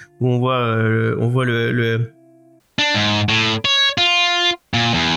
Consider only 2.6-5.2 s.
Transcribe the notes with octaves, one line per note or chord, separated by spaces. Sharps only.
D4
G#2
A2
C#5
F4
A#2
E2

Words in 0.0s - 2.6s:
où on voit euh, on voit le, le